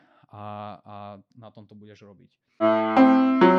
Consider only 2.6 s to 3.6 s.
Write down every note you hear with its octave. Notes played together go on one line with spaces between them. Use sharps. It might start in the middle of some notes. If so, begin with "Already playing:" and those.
Already playing: A2 E4
C4
F#3